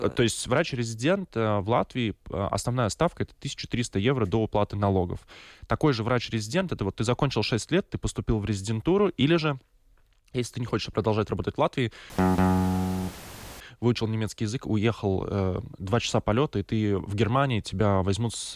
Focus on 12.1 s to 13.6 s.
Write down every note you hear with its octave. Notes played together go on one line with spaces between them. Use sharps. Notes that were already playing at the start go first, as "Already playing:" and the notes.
F#2
F#2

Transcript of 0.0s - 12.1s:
То, то есть врач-резидент э, в Латвии, э, основная ставка это 1300 евро до уплаты налогов. Такой же врач-резидент, это вот ты закончил 6 лет, ты поступил в резидентуру, или же если ты не хочешь продолжать работать в Латвии,